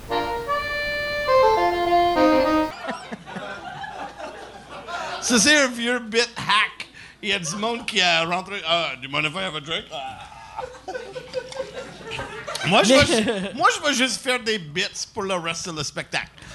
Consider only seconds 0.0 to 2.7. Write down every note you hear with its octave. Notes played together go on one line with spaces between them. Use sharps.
D4 F4 A#4
D5
C5
A4
F4
F4
F4
C4 D#4
C4
D4
D#4